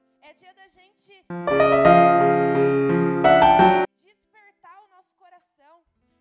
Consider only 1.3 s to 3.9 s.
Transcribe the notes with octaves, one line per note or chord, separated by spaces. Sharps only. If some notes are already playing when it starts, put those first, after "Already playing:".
Already playing: F3
C#3 D5
D#5
E5
F3 D#5 F5
C#3
C#3
F3
D4 E5 F#5
G5 A5
F#3 G5 A5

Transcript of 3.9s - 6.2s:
despertar o nosso coração.